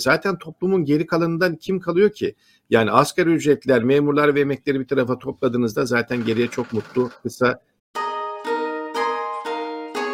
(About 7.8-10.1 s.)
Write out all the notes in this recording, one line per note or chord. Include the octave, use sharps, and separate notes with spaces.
G#4 D#5 A#5 D#6
D#4 A#4 D#5
A#4 D#5 G#5 C6
D#4 A#4 F5
G#4 C#5 G#5 C#6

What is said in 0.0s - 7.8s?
Zaten toplumun geri kalanından kim kalıyor ki? Yani asgari ücretliler, memurlar ve emeklileri bir tarafa topladığınızda zaten geriye çok mutlu, kısa,